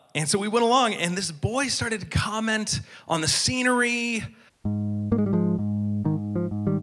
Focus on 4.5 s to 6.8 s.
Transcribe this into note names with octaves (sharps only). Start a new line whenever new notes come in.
G#2
G#2 A#3
G#3
G3
F3 G#3
G#2
G#2 D#3
F3
G#2
D#3 G3